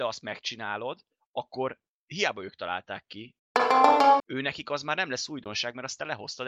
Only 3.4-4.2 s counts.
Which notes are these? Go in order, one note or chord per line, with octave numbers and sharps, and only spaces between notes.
B3
C4
D4
C#4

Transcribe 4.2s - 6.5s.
ő nekik az már nem lesz újdonság, mert azt te lehoztad